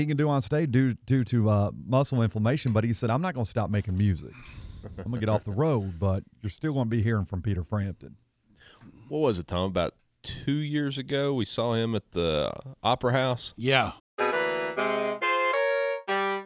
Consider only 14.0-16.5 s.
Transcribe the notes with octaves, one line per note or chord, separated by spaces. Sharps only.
B2 C4 G#4
D2 E3 A#3 B4
C3 G#3
F4 G#4 C5
A#4 C#5
G3